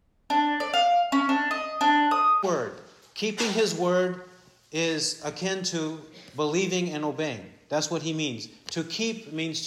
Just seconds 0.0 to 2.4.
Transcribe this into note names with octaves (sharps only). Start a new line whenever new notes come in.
D4
D5
F5
C#4
D4
D#5
D4
D#6